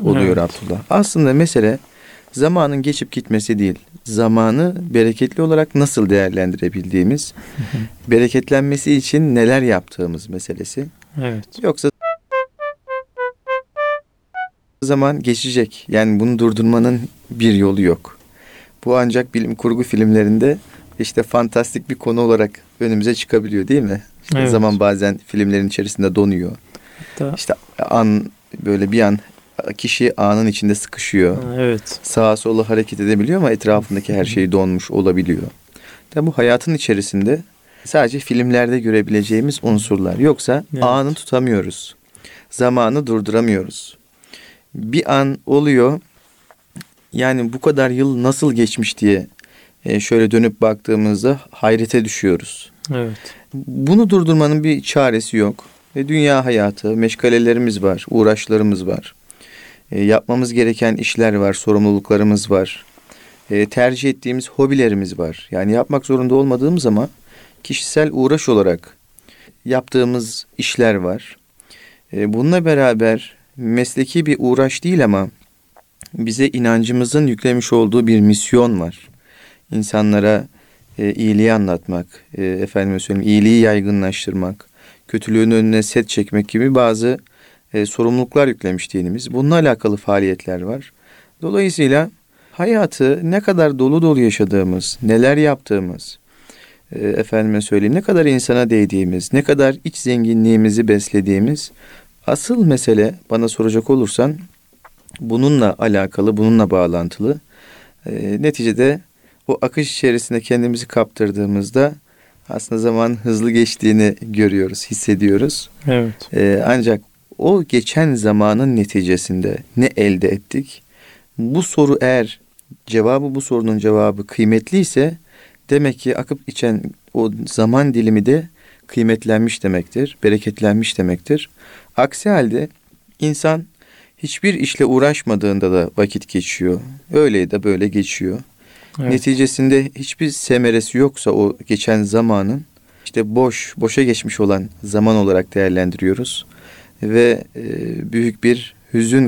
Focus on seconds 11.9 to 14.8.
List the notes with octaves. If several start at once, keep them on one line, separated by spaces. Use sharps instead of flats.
E5
C5
D5
C5
B4
C5
D5
F#5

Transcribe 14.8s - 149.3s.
zaman geçecek. Yani bunu durdurmanın bir yolu yok. Bu ancak bilim kurgu filmlerinde işte fantastik bir konu olarak önümüze çıkabiliyor değil mi? İşte evet. Zaman bazen filmlerin içerisinde donuyor. Hatta... İşte an böyle bir an kişi anın içinde sıkışıyor. Evet. Sağa sola hareket edebiliyor ama etrafındaki her şey donmuş olabiliyor. Tabi bu hayatın içerisinde sadece filmlerde görebileceğimiz unsurlar. Yoksa evet. anı tutamıyoruz. Zamanı durduramıyoruz. Bir an oluyor. Yani bu kadar yıl nasıl geçmiş diye e, şöyle dönüp baktığımızda hayrete düşüyoruz. Evet. Bunu durdurmanın bir çaresi yok. ve dünya hayatı, meşgalelerimiz var, uğraşlarımız var. E, yapmamız gereken işler var, sorumluluklarımız var. E, tercih ettiğimiz hobilerimiz var. Yani yapmak zorunda olmadığımız ama kişisel uğraş olarak yaptığımız işler var. E, bununla beraber mesleki bir uğraş değil ama bize inancımızın yüklemiş olduğu bir misyon var. İnsanlara e, iyiliği anlatmak, e, efendime söyleyeyim iyiliği yaygınlaştırmak, kötülüğün önüne set çekmek gibi bazı e, sorumluluklar yüklemiş dinimiz. Bununla alakalı faaliyetler var. Dolayısıyla hayatı ne kadar dolu dolu yaşadığımız, neler yaptığımız, e, efendime söyleyeyim ne kadar insana değdiğimiz, ne kadar iç zenginliğimizi beslediğimiz asıl mesele bana soracak olursan bununla alakalı, bununla bağlantılı. E, neticede o akış içerisinde kendimizi kaptırdığımızda aslında zaman hızlı geçtiğini görüyoruz, hissediyoruz. Evet. E, ancak o geçen zamanın neticesinde ne elde ettik? Bu soru eğer cevabı bu sorunun cevabı kıymetliyse demek ki akıp içen o zaman dilimi de kıymetlenmiş demektir, bereketlenmiş demektir. Aksi halde insan hiçbir işle uğraşmadığında da vakit geçiyor. Öyle de böyle geçiyor. Evet. Neticesinde hiçbir semeresi yoksa o geçen zamanın işte boş, boşa geçmiş olan zaman olarak değerlendiriyoruz ve e, büyük bir hüzün